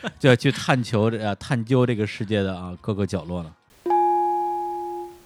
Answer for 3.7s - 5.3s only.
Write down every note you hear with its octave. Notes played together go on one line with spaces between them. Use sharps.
F4 G#5